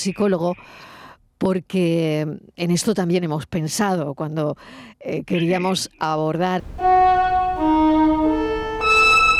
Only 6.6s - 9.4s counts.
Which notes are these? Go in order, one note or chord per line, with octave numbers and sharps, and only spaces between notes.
F#4
D#4
A4
E6